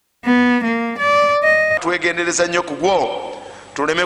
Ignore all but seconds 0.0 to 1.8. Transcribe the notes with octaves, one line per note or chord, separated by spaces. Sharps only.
B3
A#3
D5
D#5